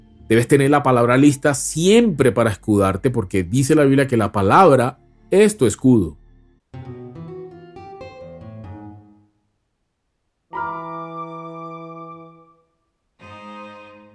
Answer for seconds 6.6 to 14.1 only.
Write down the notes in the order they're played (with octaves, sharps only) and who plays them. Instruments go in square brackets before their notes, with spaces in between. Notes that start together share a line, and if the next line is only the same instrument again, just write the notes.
[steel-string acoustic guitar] C3
B2
E3
F#4
F4
G4
C5
E2
A2
G#2
[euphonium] E3 [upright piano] A#5 B5 F6 [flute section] D6
[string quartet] G#2 D#4 C5